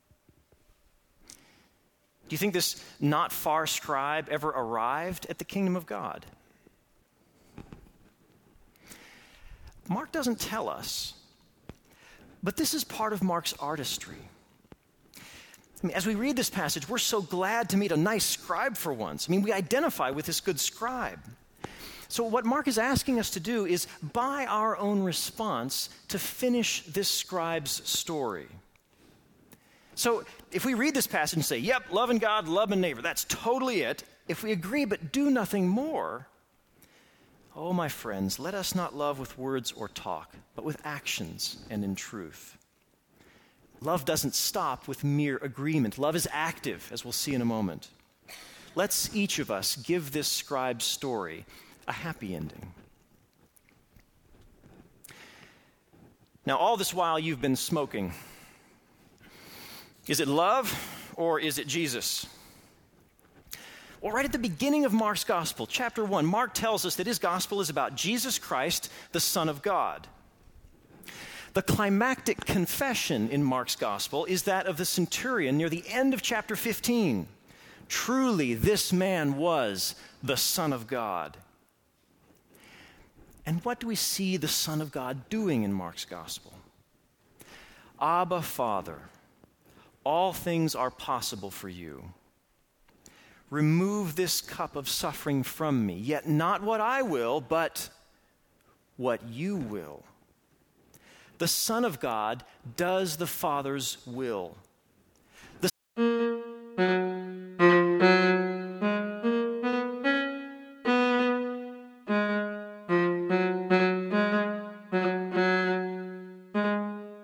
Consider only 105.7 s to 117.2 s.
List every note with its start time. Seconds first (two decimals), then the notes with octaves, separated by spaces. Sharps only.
105.97 A#3
106.78 F#3
107.60 F3
108.01 F#3
108.82 G#3
109.23 A#3
109.63 B3
110.04 C#4
110.86 B3
112.08 G#3
112.89 F3
113.30 F#3
113.70 F#3
114.12 G#3
114.93 F#3
115.33 F#3
116.55 G#3